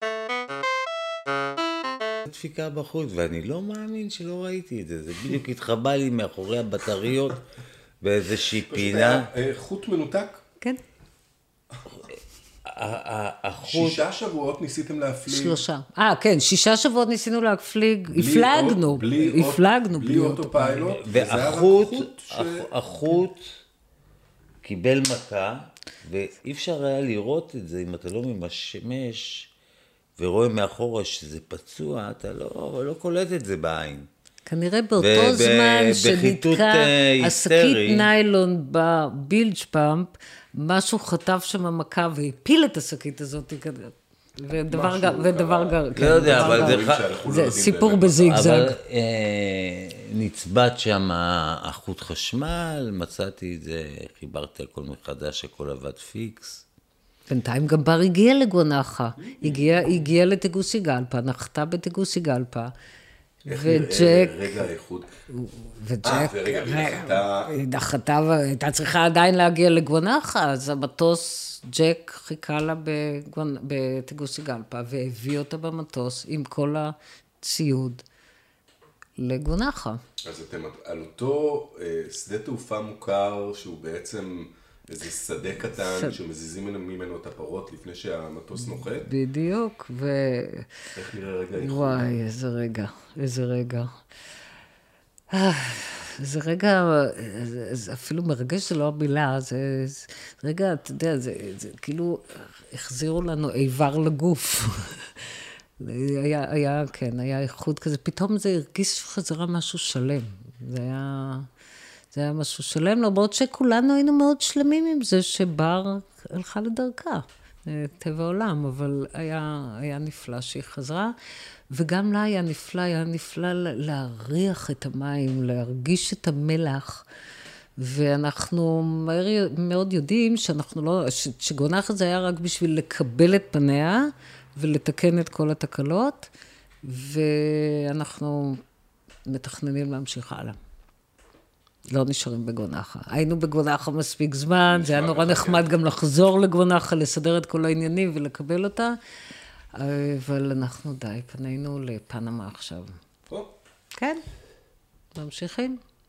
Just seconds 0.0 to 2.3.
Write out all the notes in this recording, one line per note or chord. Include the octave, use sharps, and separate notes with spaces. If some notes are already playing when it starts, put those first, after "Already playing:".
A3
B3
C#3
C5
E5
C#3
E4
C4
A3